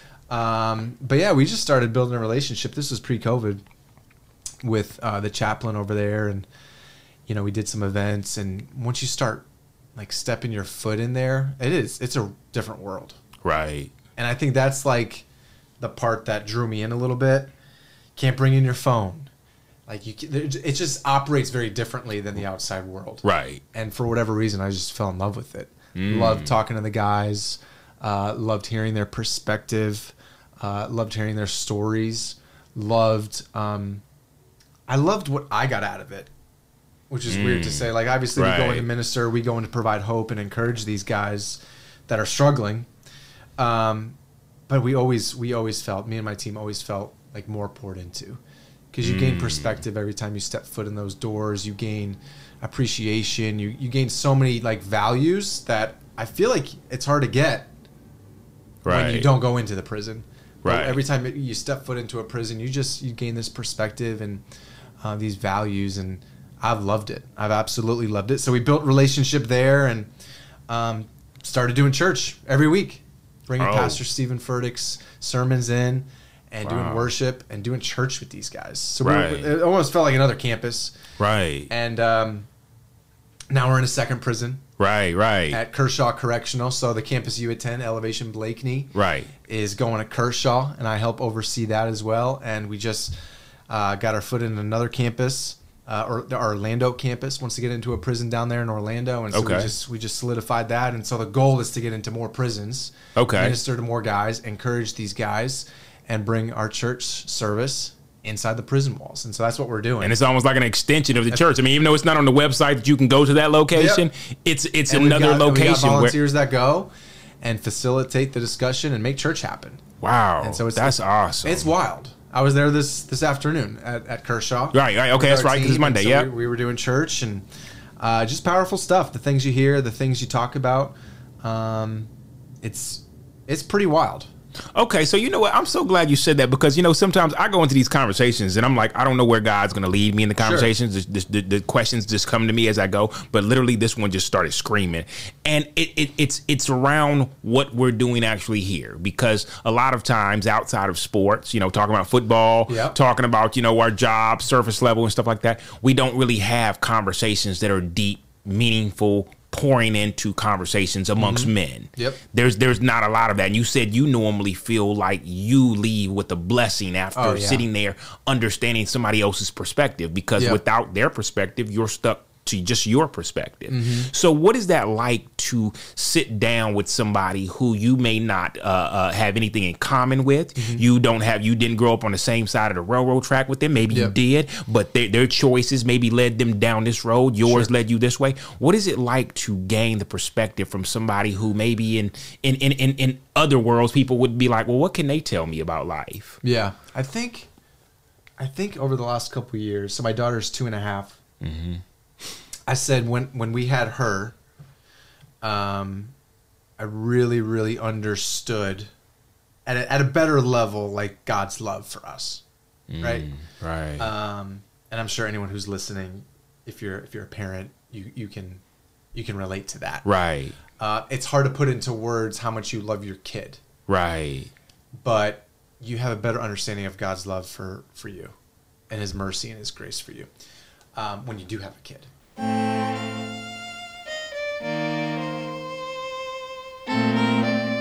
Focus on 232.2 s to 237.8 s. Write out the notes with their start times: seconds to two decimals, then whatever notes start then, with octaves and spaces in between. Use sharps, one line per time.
232.38 A2 A3 C4 G5
232.95 F5
234.06 D#5
234.34 D5
234.62 D#3 A#3 D5
235.19 C5
236.88 A#2 A3 C4 A4
237.15 A#4
237.44 D5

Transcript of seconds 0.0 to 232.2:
Um, but yeah, we just started building a relationship. This was pre-COVID with uh, the chaplain over there, and you know we did some events. And once you start like stepping your foot in there, it is it's a different world. Right. And I think that's like the part that drew me in a little bit. Can't bring in your phone. Like you, it just operates very differently than the outside world Right. and for whatever reason, I just fell in love with it. Mm. Loved talking to the guys. Uh, loved hearing their perspective. Uh, loved hearing their stories. Loved. Um, I loved what I got out of it, which is weird to say. Like obviously, we go in Mm. To minister. We go in to provide hope and encourage these guys that are struggling. Um, but we always we always felt me and my team always felt like more poured into because you Mm. gain perspective every time you step foot in those doors you gain appreciation you you gain so many like values that i feel like it's hard to get Right. when you don't go into the prison. But every time you step foot into a prison you just you gain this perspective and uh, these values and i've loved it. I've absolutely loved it. So we built relationship there and um, started doing church every week. Bringing Oh. pastor steven furtick's sermons in and doing worship and doing church with these guys. So Right. we, it almost felt like another campus. Right. and um, now we're in a second prison Right. Right. at Kershaw Correctional. So the campus you attend, Elevation Blakeney, Right. is going to Kershaw, and I help oversee that as well. And we just uh, got our foot in another campus, uh, or the Orlando campus. Wants to get into a prison down there in Orlando, and so we just we just solidified that. And so the goal is to get into more prisons, Okay. minister to more guys, encourage these guys, and bring our church service inside the prison walls. And so that's what we're doing. And it's almost like an extension of the church. I mean, even though it's not on the website that you can go to that location, it's it's And another got- and we location where volunteers that go and facilitate the discussion and make church happen. wow. And so it's that's awesome. It's wild. I was there this this afternoon at, at Kershaw. Right, right, okay, that's right. right, 'cause it's Monday, and yeah. we, we were doing church and uh, just powerful stuff. The things you hear, the things you talk about. Um, it's it's pretty wild. Okay, so you know what? I'm so glad you said that because you know sometimes I go into these conversations and I'm like, I don't know where God's going to lead me in the conversations. The, the, the questions just come to me as I go, but literally this one just started screaming, and it, it it's it's around what we're doing actually here because a lot of times outside of sports, you know, talking about football, Yep. talking about you know our job, surface level, and stuff like that, we don't really have conversations that are deep, meaningful. Pouring into conversations amongst mm-hmm. men. Yep. There's there's not a lot of that. And you said you normally feel like you leave with a blessing after Oh, yeah. sitting there understanding somebody else's perspective because Yep. without their perspective, you're stuck to just your perspective. Mm-hmm. So what is that like to sit down with somebody who you may not uh, uh, have anything in common with? Mm-hmm. You don't have you didn't grow up on the same side of the railroad track with them. Maybe you did, but their, their choices maybe led them down this road. Yours Sure. led you this way. What is it like to gain the perspective from somebody who maybe in in in in, in other worlds people would be like, well, what can they tell me about life? Yeah, I think, I think over the last couple of years. So my daughter's two and a half. I said when when we had her, um, I really really understood at a, at a better level like God's love for us. right? Right. Um, and I'm sure anyone who's listening, if you're if you're a parent, you you can you can relate to that. right. Uh, it's hard to put into words how much you love your kid, Right. but you have a better understanding of God's love for for you, and His mercy and His grace for you um, when you do have a kid.